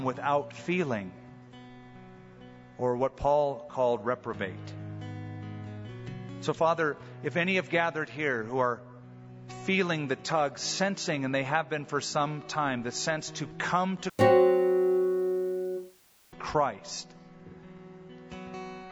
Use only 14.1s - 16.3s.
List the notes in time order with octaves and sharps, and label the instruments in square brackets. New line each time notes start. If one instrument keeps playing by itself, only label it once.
[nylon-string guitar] F#3 C4 F#4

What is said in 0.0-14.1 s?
without feeling, or what Paul called reprobate. So, Father, if any have gathered here who are feeling the tug, sensing, and they have been for some time, the sense to come to